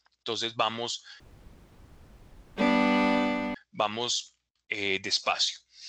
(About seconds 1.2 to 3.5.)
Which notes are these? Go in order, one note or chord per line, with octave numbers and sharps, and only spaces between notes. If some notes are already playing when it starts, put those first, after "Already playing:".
G3 B3 D4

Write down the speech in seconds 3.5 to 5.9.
vamos eh, despacio.